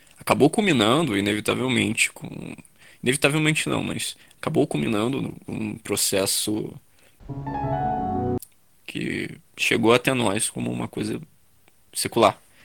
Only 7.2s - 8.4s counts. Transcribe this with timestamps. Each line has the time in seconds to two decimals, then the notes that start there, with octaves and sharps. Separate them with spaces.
7.29 C#3
7.46 C#2 A5
7.54 G#5
7.63 C#3 E5
7.72 F#5
7.81 A3
7.97 F#2
8.15 B2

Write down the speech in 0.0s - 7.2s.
Acabou culminando, inevitavelmente, com. Inevitavelmente não, mas acabou culminando num processo